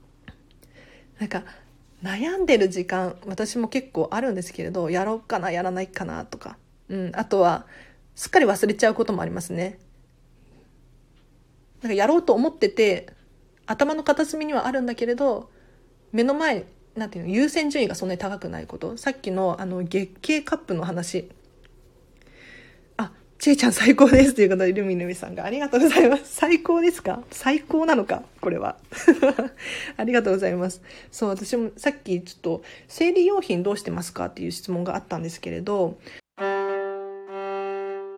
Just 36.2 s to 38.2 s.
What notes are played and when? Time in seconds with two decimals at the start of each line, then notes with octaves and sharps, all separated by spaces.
36.39 G3
37.29 G3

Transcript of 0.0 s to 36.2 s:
なんか、悩んでる時間私も結構あるんですけれどやろうかなやらないかなとか、うん、あとはすっかり忘れちゃうこともありますねなんかやろうと思ってて頭の片隅にはあるんだけれど目の前なんていうの優先順位がそんなに高くないことさっきのあの月経カップの話あちえちゃん最高ですということで、ルミルミさんがありがとうございます。最高ですか？最高なのか？これは。ありがとうございます。そう、私もさっきちょっと、生理用品どうしてますかっていう質問があったんですけれど、